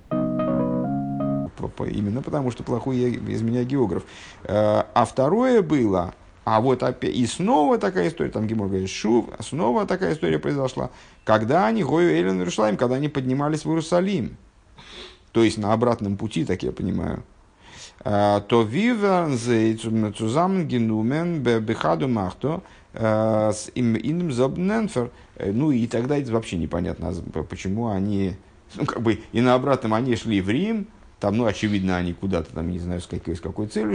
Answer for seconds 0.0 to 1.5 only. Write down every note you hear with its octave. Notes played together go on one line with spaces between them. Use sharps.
C#3 F#3 B3 D#4 D#5
D#5
C#3 F#3 B3 D#4 C#5
B4
C#3 G#3 C#4 F5
C#3 G#3 C#4 D#5